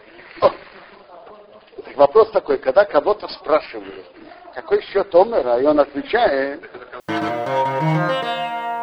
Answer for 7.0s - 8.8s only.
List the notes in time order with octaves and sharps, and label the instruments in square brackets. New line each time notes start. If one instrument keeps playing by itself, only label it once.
[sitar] G#2
G#2
A#2
C3
C3
D#3
F3
C4
A#3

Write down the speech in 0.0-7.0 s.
Вопрос такой, когда кого-то спрашивают, какой счет омера, и он отвечает,